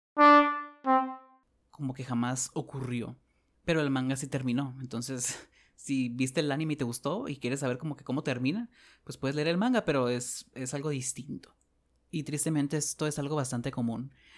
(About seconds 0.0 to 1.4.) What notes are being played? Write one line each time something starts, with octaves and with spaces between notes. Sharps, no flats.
D4
C4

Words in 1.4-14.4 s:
como que jamás ocurrió. Pero el manga sí terminó, entonces si viste el anime y te gustó y quieres saber como que cómo termina, pues puedes leer el manga, pero es, es algo distinto. Y tristemente esto es algo bastante común,